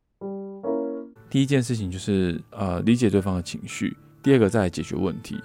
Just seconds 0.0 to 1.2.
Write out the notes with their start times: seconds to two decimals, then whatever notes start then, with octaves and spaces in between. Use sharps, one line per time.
0.21 G3
0.63 A#3 C#4 E4 A#4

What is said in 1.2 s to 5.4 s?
第一件事情就是呃，理解对方的情绪；第二个，再来解决问题。